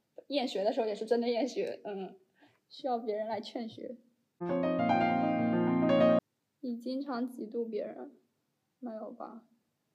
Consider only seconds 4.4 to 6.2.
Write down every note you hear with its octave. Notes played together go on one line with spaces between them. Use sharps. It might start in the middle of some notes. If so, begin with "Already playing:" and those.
Already playing: F3
C4 C#5
D#4 D#5
A#2 F5
F3 G5
F5
C4
D#4
A#2
F3
C4
D#4
C#5
A#2 D#5